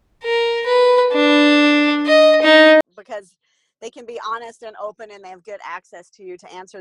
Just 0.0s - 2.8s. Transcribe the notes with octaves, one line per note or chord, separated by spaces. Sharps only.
A#4
B4
D4
D#5
D#4